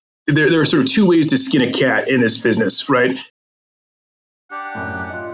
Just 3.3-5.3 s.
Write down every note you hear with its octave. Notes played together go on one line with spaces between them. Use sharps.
D4 G4 F#5
F#2 A2
F4 D#5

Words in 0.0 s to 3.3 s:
there, there are sort of two ways to skin a cat in this business, right?